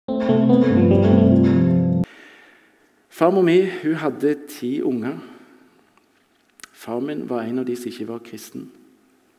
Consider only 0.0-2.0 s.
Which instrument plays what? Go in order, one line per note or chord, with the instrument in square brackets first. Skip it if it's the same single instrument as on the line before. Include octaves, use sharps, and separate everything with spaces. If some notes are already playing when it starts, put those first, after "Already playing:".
[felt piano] A3 [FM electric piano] C4
[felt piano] C3 [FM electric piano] A3
[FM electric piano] B3 [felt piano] C4
[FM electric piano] A3
[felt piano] G2
[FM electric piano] F3
[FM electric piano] G3 [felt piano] C4
[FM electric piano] A3
[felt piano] C3
[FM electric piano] A3
[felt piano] F4
F3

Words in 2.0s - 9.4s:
Farmor mi hun hadde ti unger. Far min var en av de som ikke var kristen.